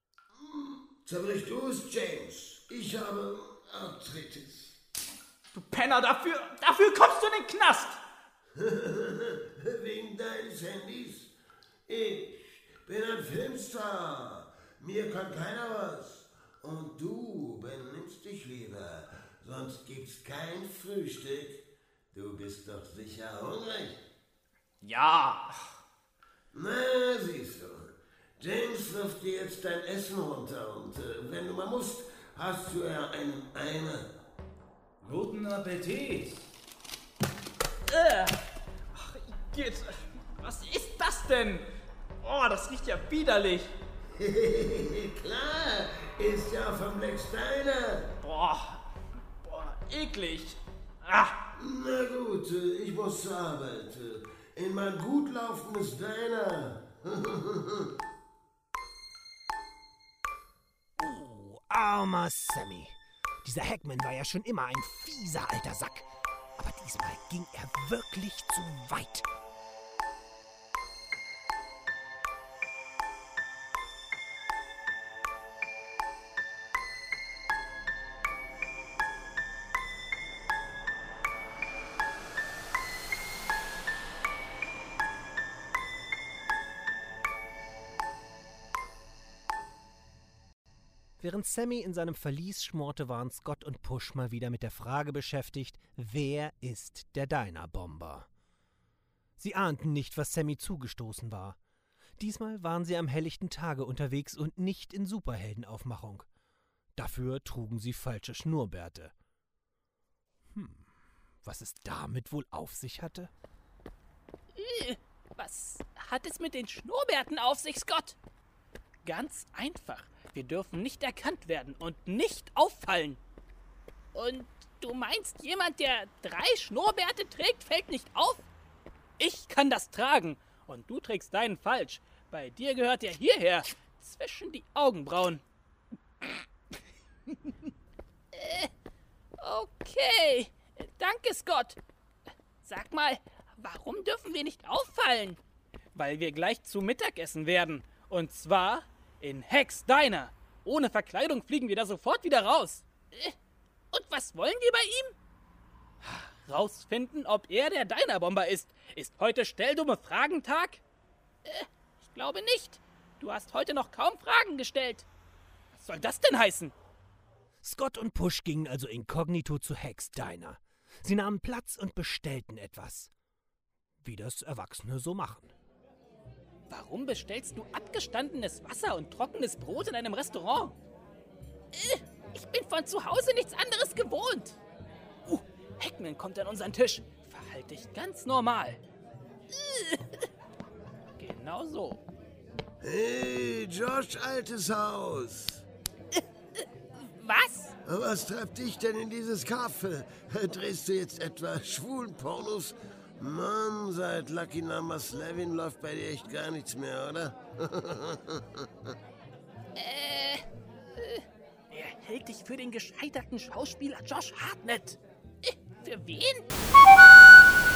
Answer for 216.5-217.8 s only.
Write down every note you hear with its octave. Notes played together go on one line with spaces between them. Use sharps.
C#6
G5
F#6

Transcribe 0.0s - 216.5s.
Zerbrich du es, James. Ich habe Arthritis. Du Penner, dafür, dafür kommst du in den Knast. Wegen deines Handys. Ich bin ein Filmstar. Mir kann keiner was. Und du benimmst dich lieber, sonst gibt's kein Frühstück. Du bist doch sicher hungrig. Ja. Na, siehst du. James wirft dir jetzt dein Essen runter und äh, wenn du mal musst, hast du ja einen Eimer. Guten Appetit. Äh. Ach, geht. Was ist das denn? Oh, das riecht ja widerlich. Klar, ist ja vom Black Steiner. Boah, boah, eklig. Ah. Na gut, ich muss zur Arbeit. In mein gut laufendes Diner. Oh, armer Sammy. Dieser Hackman war ja schon immer ein fieser alter Sack. Aber diesmal ging er wirklich zu weit. Während Sammy in seinem Verlies schmorte, waren Scott und Push mal wieder mit der Frage beschäftigt, wer ist der Diner-Bomber? Sie ahnten nicht, was Sammy zugestoßen war. Diesmal waren sie am helllichten Tage unterwegs und nicht in Superheldenaufmachung. Dafür trugen sie falsche Schnurrbärte. Hm, was es damit wohl auf sich hatte? Was hat es mit den Schnurrbärten auf sich, Scott? Ganz einfach. Wir dürfen nicht erkannt werden und nicht auffallen. Und du meinst, jemand, der drei Schnurrbärte trägt, fällt nicht auf? Ich kann das tragen und du trägst deinen falsch. Bei dir gehört er hierher, zwischen die Augenbrauen. Äh, okay, danke, Scott. Sag mal, warum dürfen wir nicht auffallen? Weil wir gleich zu Mittagessen werden. Und zwar in Hex Diner. Ohne Verkleidung fliegen wir da sofort wieder raus. Äh, Und was wollen wir bei ihm? Rausfinden, ob er der Diner-Bomber ist. Ist heute Stelldumme Fragentag? Äh, ich glaube nicht. Du hast heute noch kaum Fragen gestellt. Was soll das denn heißen? Scott und Push gingen also inkognito zu Hex Diner. Sie nahmen Platz und bestellten etwas. Wie das Erwachsene so machen. Warum bestellst du abgestandenes Wasser und trockenes Brot in einem Restaurant? Äh, Ich bin von zu Hause nichts anderes gewohnt. Uh, Hackman kommt an unseren Tisch. Verhalte dich ganz normal. Äh, Genau so. Hey, Josh, altes Haus. Was? Was treibt dich denn in dieses Kaffee? Drehst du jetzt etwa schwulen Pornos? Mann, seit Lucky Number Slavin läuft bei dir echt gar nichts mehr, oder? Er hält dich für den gescheiterten Schauspieler Josh Hartnett. Äh, Für wen?